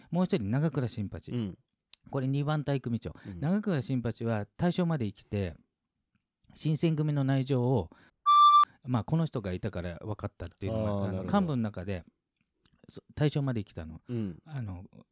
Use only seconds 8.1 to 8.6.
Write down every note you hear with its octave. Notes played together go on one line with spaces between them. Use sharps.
D6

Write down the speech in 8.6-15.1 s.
まあ、この人がいたから分かったっていうのが幹部の中でそ大正まで生きたの。うん。あの